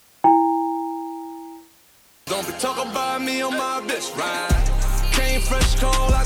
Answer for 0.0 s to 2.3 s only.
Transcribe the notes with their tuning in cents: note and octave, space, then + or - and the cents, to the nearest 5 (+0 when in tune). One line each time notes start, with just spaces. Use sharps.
E4 +0 G5 +45 A#5 +0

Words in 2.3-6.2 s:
Don't be talking about me on my bitch, ride. Came fresh cold like